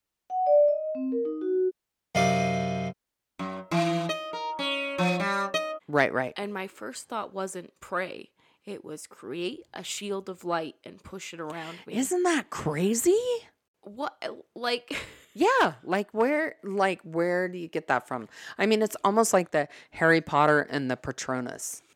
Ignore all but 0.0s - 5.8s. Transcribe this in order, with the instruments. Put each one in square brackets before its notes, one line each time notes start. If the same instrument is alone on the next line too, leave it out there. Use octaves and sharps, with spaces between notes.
[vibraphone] F#5
D5
D#5
C4
A#4
D#4
F#4
[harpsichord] F#2 C3 D#4 D5 F5 D6
[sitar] F#2
E3
D#5
A#4
C#4
F3
G3
D#5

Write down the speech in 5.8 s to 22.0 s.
Right, right. And my first thought wasn't pray. It was create a shield of light and push it around me. Isn't that crazy? what like Yeah, like where like where do you get that from? I mean, it's almost like the Harry Potter and the Patronus.